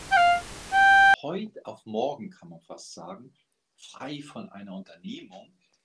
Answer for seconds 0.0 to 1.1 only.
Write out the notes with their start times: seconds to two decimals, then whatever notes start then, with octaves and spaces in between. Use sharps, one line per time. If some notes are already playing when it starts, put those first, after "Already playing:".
0.12 G5
0.17 F5
0.73 G5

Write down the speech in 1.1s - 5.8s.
heute auf morgen, kann man fast sagen, frei von einer Unternehmung,